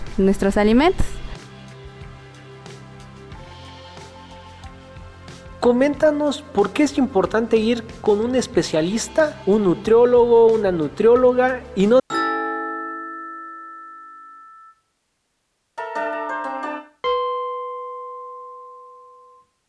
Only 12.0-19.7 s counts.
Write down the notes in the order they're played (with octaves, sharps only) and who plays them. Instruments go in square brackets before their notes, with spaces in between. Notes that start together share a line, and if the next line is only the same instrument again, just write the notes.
[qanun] C#4 E4 G4 [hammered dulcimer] A4 [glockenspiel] E6 A6
[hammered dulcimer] A4 A#4 E5
D4 A4 E5 A5
A#5
C5
C4
D4 D5 G5 A5
[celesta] B4 [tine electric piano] C6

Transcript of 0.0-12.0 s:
nuestros alimentos. Coméntanos por qué es importante ir con un especialista, un nutriólogo, una nutrióloga y no